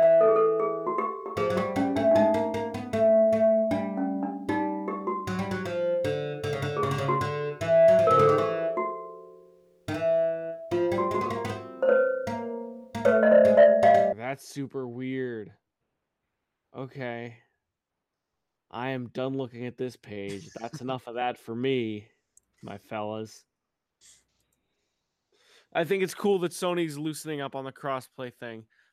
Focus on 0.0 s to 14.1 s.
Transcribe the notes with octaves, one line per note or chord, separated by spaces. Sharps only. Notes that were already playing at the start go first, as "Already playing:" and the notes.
Already playing: E3
A4
G#4
A4
G#4
F#4
G4
G4
F3 G#4
F#3
G3 G4
G3 C#4
A3 D4
D4
G#3 D#4
A#3
A#3
B3
A3
A3
G3 D4
C#4
D4
G3 D#4
G4
F#4
F#3
G3
F#3
F3
D3
D3
C#3
D3
G#4
C#3 G4
D3
C#3
F#4
D3
E3
F#3
F3
C#3 A#4
D3 A4
D#3 G#4
E3 G4
F#4
D#3
E3
F3 F4
G3
F#4
G#3 F#4
B3 G4
A#3
B3
C4
C5
B4 C#5
A#3
A#3
A3 B4 C#5
D#5
C5 D5
G#3
D5 E5
G3 D#5 F5
G3